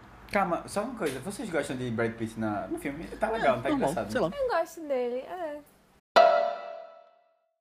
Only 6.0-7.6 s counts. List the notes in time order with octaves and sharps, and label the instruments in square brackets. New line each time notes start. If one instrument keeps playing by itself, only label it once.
[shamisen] D5 E5 F5